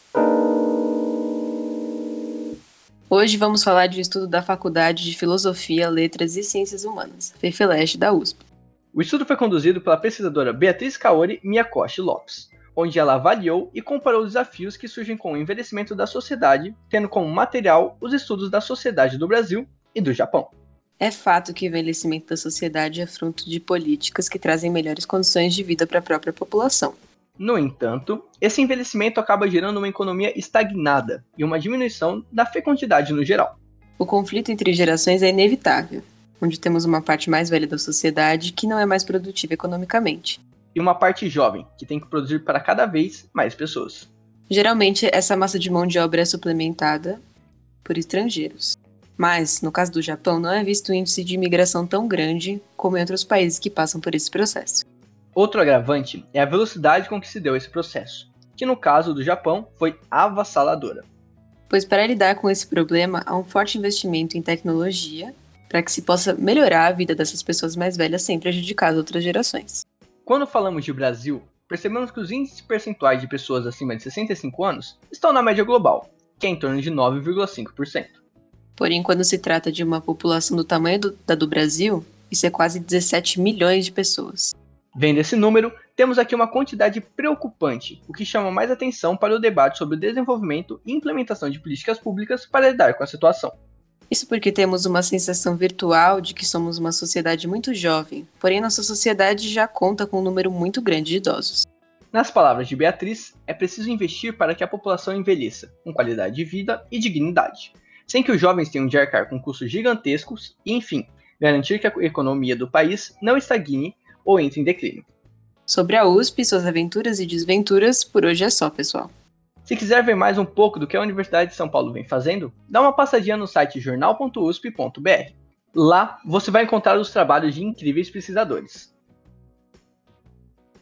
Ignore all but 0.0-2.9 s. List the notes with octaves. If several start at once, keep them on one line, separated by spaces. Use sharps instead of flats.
A#3 D4 D#4 G#4 A#4 B4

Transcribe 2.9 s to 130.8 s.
Hoje vamos falar de um estudo da Faculdade de Filosofia, Letras e Ciências Humanas, FEFELESH da USP. O estudo foi conduzido pela pesquisadora Beatriz Kaori Miyakoshi Lopes, onde ela avaliou e comparou os desafios que surgem com o envelhecimento da sociedade, tendo como material os estudos da sociedade do Brasil e do Japão. É fato que o envelhecimento da sociedade é fruto de políticas que trazem melhores condições de vida para a própria população. No entanto, esse envelhecimento acaba gerando uma economia estagnada e uma diminuição da fecundidade no geral. O conflito entre gerações é inevitável, onde temos uma parte mais velha da sociedade que não é mais produtiva economicamente, e uma parte jovem, que tem que produzir para cada vez mais pessoas. Geralmente, essa massa de mão de obra é suplementada por estrangeiros. Mas, no caso do Japão, não é visto um índice de imigração tão grande como em outros países que passam por esse processo. Outro agravante é a velocidade com que se deu esse processo, que no caso do Japão foi avassaladora. Pois para lidar com esse problema, há um forte investimento em tecnologia para que se possa melhorar a vida dessas pessoas mais velhas sem prejudicar as outras gerações. Quando falamos de Brasil, percebemos que os índices percentuais de pessoas acima de 65 anos estão na média global, que é em torno de 9,5%. Porém, quando se trata de uma população do tamanho do, da do Brasil, isso é quase 17 milhões de pessoas. Vendo esse número, temos aqui uma quantidade preocupante, o que chama mais atenção para o debate sobre o desenvolvimento e implementação de políticas públicas para lidar com a situação. Isso porque temos uma sensação virtual de que somos uma sociedade muito jovem, porém nossa sociedade já conta com um número muito grande de idosos. Nas palavras de Beatriz, é preciso investir para que a população envelheça, com qualidade de vida e dignidade, sem que os jovens tenham de arcar com custos gigantescos e, enfim, garantir que a economia do país não estagne ou entre em declínio. Sobre a USP, suas aventuras e desventuras, por hoje é só, pessoal. Se quiser ver mais um pouco do que a Universidade de São Paulo vem fazendo, dá uma passadinha no site jornal.usp.br. Lá você vai encontrar os trabalhos de incríveis pesquisadores.